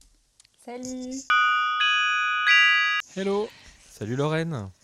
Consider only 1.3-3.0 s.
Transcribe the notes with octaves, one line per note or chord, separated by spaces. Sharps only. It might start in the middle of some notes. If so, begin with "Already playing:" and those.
Already playing: D#6 F#6 D7 F#7
G#6 D#7 F#7
G#6 B6 D7 F7